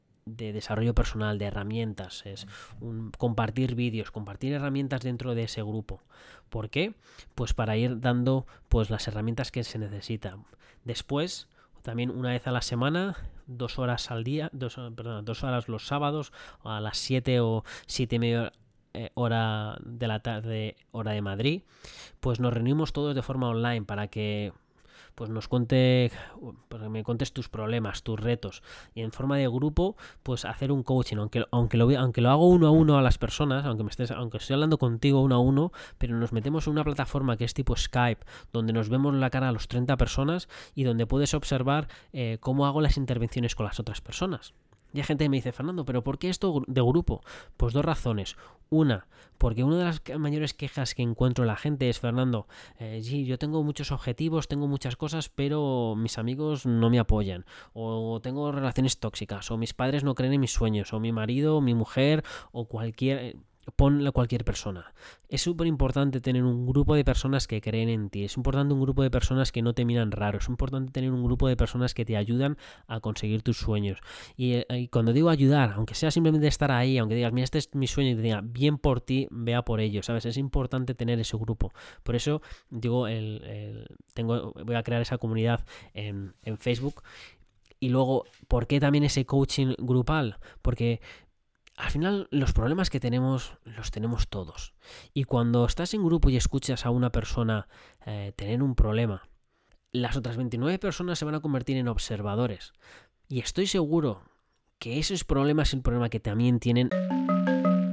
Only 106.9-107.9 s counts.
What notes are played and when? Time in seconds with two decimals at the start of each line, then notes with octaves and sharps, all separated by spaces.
106.91 F#3 C#5
107.10 C4
107.29 F#3
107.47 C4 C5
107.65 F#3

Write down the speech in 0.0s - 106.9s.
de desarrollo personal, de herramientas, es compartir vídeos, compartir herramientas dentro de ese grupo. ¿Por qué? Pues para ir dando pues las herramientas que se necesitan. Después, también una vez a la semana, dos horas al día, dos, dos horas los sábados, a las 7 o siete y media eh, hora de la tarde, hora de Madrid, pues nos reunimos todos de forma online para que pues nos cuente, pues me contes tus problemas, tus retos y en forma de grupo, pues hacer un coaching, aunque, aunque, lo, aunque lo hago uno a uno a las personas, aunque me estés, aunque estoy hablando contigo uno a uno, pero nos metemos en una plataforma que es tipo Skype, donde nos vemos la cara a los 30 personas y donde puedes observar eh, cómo hago las intervenciones con las otras personas. Y hay gente que me dice, Fernando, ¿pero por qué esto de grupo? Pues dos razones. Una, porque una de las mayores quejas que encuentro en la gente es, Fernando, eh, yo tengo muchos objetivos, tengo muchas cosas, pero mis amigos no me apoyan. O tengo relaciones tóxicas, o mis padres no creen en mis sueños, o mi marido, mi mujer, o cualquier ponle a cualquier persona. Es súper importante tener un grupo de personas que creen en ti. Es importante un grupo de personas que no te miran raro. Es importante tener un grupo de personas que te ayudan a conseguir tus sueños. Y, eh, cuando digo ayudar, aunque sea simplemente estar ahí, aunque digas, mira, este es mi sueño y te diga, bien por ti, vea por ello, ¿sabes? Es importante tener ese grupo. Por eso digo, el, tengo, voy a crear esa comunidad en, en Facebook. Y luego, ¿por qué también ese coaching grupal? Porque al final los problemas que tenemos los tenemos todos. Y cuando estás en grupo y escuchas a una persona eh, tener un problema, las otras 29 personas se van a convertir en observadores. Y estoy seguro que ese problema es el problema que también tienen